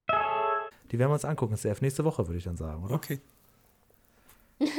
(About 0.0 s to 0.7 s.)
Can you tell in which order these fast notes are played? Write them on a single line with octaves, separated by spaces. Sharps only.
E5 G#4 A4 C#5